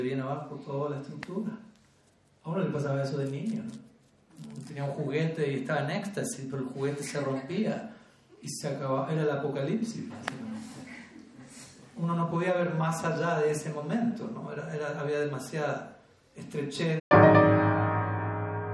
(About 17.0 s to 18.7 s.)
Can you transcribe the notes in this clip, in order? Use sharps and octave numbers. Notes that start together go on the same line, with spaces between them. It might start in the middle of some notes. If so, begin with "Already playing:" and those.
A1 G#2 D#3 F#3 D5
D#5
D5